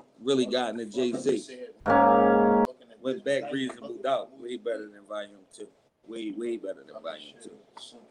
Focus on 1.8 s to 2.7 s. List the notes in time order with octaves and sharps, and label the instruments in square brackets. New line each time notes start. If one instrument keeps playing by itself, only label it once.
[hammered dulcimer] G#2 A#3 C#4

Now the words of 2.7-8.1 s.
Went back Reasonable Doubt. Way better than Volume two. Way way better than Volume two.